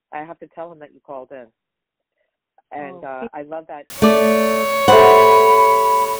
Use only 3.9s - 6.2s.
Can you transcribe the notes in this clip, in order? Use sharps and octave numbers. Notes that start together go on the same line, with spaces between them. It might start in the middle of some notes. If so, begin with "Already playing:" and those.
A3 C#5 D5
A3 G4 C5 F#5 B5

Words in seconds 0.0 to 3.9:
I have to tell him that you called in. And oh. uh, I love that.